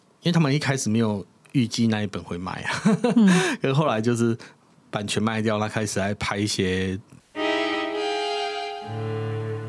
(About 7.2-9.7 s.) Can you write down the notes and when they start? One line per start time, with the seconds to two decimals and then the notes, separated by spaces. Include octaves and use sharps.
7.36 D#4 E4 G4 G#4 D#5 E5
7.94 G#4 F5 G5
8.85 A2 D3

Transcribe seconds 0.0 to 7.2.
为他们一开始没有预计那一本会卖啊，可是后来就是版权卖掉，那开始来拍一些。